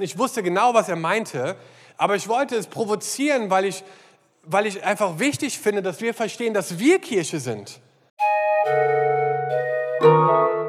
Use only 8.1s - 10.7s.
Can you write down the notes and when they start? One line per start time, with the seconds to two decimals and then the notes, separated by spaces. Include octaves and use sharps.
8.19 D#5 G#5
8.65 C#3 A4 A#4 F#5
9.50 B4 D#5
10.01 D#3 C#4 F4 A#4 A#5 C#6 D#6
10.27 A4 E5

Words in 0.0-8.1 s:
Ich wusste genau, was er meinte. Aber ich wollte es provozieren, weil ich, weil ich einfach wichtig finde, dass wir verstehen, dass wir Kirche sind.